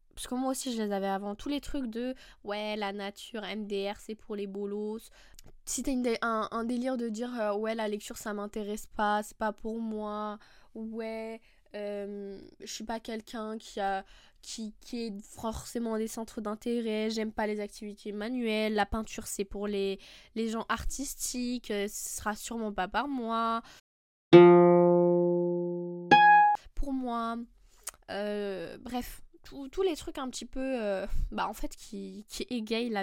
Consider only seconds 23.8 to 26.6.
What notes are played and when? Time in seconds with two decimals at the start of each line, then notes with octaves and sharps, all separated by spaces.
24.33 F3
26.11 G#5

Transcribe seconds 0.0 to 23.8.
parce que moi aussi je les avais avant, tous les trucs de ouais la nature, MDR c'est pour les bolos. Si t'as un, délire de dire euh, ouais la lecture ça m'intéresse pas, c'est pas pour moi, ouais euh, je suis pas quelqu'un qui a qui, qui est forcément des centres d'intérêt, j'aime pas les activités manuelles, la peinture c'est pour les, les gens artistiques, euh, ce sera sûrement pas par moi,